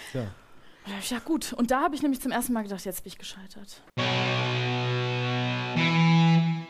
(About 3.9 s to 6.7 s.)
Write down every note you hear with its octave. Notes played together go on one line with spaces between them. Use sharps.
B2 C#5
E3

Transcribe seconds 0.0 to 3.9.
Ja. Ja, gut. Und da habe ich nämlich zum ersten Mal gedacht, jetzt bin ich gescheitert.